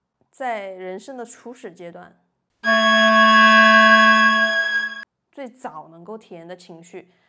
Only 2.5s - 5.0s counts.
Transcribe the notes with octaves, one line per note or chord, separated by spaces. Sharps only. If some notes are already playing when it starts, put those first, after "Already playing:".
A3 G#6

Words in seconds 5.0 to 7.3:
最早能够体验的情绪。